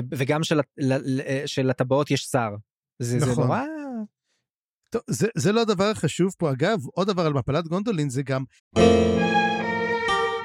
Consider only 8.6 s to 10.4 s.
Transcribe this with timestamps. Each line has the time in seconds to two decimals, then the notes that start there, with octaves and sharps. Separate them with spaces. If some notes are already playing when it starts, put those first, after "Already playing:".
8.76 F2 A2 F3 A#3
9.19 G#5
9.64 A#4
10.08 G4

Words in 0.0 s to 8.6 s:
וגם של, של הטבעות יש שר. זה, נכון. זה נורא טוב, זה, זה לא הדבר החשוב פה. אגב, עוד דבר על מפלת גונדולין, זה גם